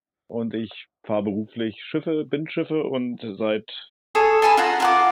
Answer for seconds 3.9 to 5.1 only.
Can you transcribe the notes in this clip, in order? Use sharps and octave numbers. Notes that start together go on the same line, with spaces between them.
G#4 A4 C#5
A4 G#5 A5 B5
F4 F#5 A#5
F4 F#5 D6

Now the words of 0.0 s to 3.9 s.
und ich fahre beruflich Schiffe, Bindschiffe und seit